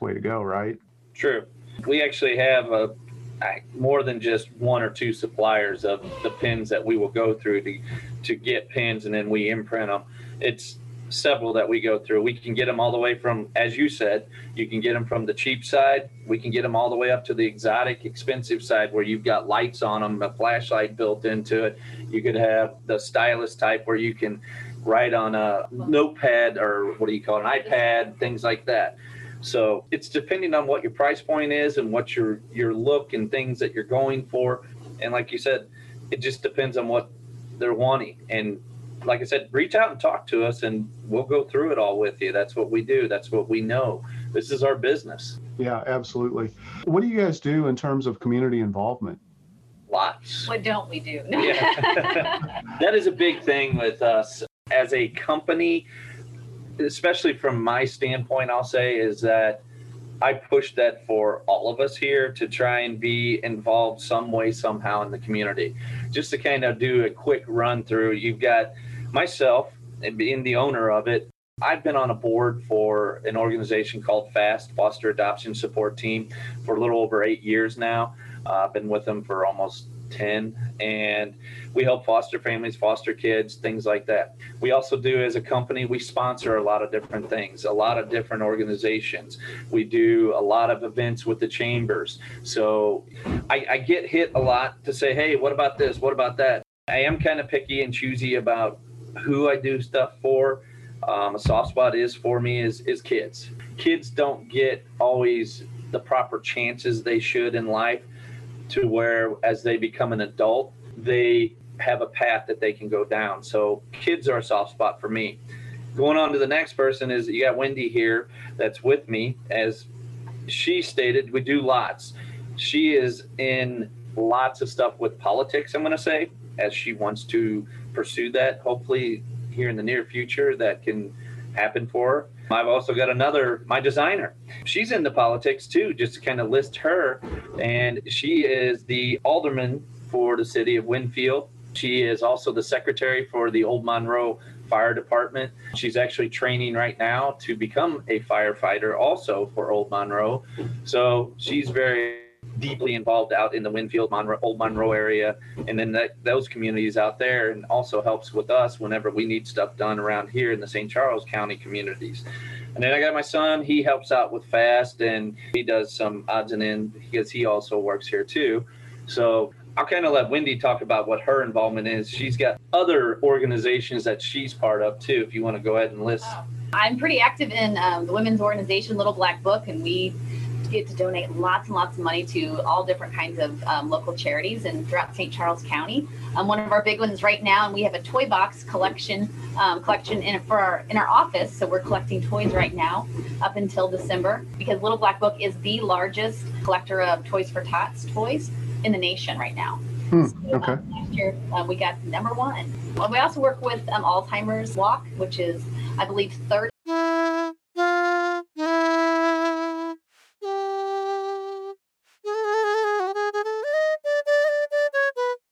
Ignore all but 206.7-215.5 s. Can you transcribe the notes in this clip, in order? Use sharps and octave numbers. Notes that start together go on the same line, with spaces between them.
E4
F4
D#4
E4
G#4
G4
G#4
A4
G#4
A4
G#4
A4
G#4
F#4
G4
G#4
G#4
A4
D5
D#5
D5
D5
D#5
D5
D5
C#5
B4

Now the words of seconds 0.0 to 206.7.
way to go, right? True. We actually have uh, a more than just one or two suppliers of the pins that we will go through to to get pins and then we imprint them. It's several that we go through. We can get them all the way from, as you said, you can get them from the cheap side. We can get them all the way up to the exotic, expensive side where you've got lights on them, a flashlight built into it. You could have the stylus type where you can write on a notepad or what do you call it, an iPad, things like that. So it's depending on what your price point is and what your your look and things that you're going for. And like you said, it just depends on what they're wanting. And like I said, reach out and talk to us and we'll go through it all with you. That's what we do. That's what we know. This is our business. Yeah, absolutely. What do you guys do in terms of community involvement? Lots. What don't we do? yeah. that is a big thing with us as a company especially from my standpoint, I'll say is that I push that for all of us here to try and be involved some way, somehow in the community. Just to kind of do a quick run through, you've got myself and being the owner of it. I've been on a board for an organization called FAST, Foster Adoption Support Team, for a little over eight years now. Uh, I've been with them for almost 10 and we help foster families foster kids things like that we also do as a company we sponsor a lot of different things a lot of different organizations we do a lot of events with the chambers so I, I get hit a lot to say hey what about this what about that i am kind of picky and choosy about who i do stuff for um, a soft spot is for me is is kids kids don't get always the proper chances they should in life to where as they become an adult, they have a path that they can go down. So kids are a soft spot for me. Going on to the next person is you got Wendy here that's with me. As she stated, we do lots. She is in lots of stuff with politics, I'm going to say, as she wants to pursue that. Hopefully, here in the near future, that can happen for her. I've also got another, my designer. She's into politics too, just to kind of list her. And she is the alderman for the city of Winfield. She is also the secretary for the Old Monroe Fire Department. She's actually training right now to become a firefighter also for Old Monroe. So she's very deeply involved out in the Winfield, Monroe, Old Monroe area, and then that, those communities out there, and also helps with us whenever we need stuff done around here in the St. Charles County communities. And then I got my son. He helps out with FAST, and he does some odds and ends because he also works here too. So I'll kind of let Wendy talk about what her involvement is. She's got other organizations that she's part of too. If you want to go ahead and list. I'm pretty active in um, the women's organization Little Black Book, and we get to donate lots and lots of money to all different kinds of um, local charities and throughout St. Charles County. Um, one of our big ones right now, and we have a toy box collection um, collection in for our in our office. So we're collecting toys right now up until December because Little Black Book is the largest collector of Toys for Tots toys in the nation right now. Hmm, So, okay. um, last year uh, we got number one. Well, we also work with um, Alzheimer's Walk, which is I believe third